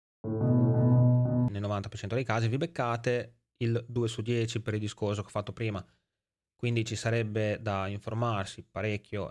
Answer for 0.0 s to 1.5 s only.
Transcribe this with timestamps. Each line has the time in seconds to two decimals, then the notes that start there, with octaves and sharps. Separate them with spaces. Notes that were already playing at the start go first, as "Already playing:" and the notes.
0.24 A2
0.41 B2
0.58 A2
0.74 B2
0.92 B2
1.25 B2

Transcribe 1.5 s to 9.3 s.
nel 90% dei casi vi beccate il 2 su 10 per il discorso che ho fatto prima quindi ci sarebbe da informarsi parecchio,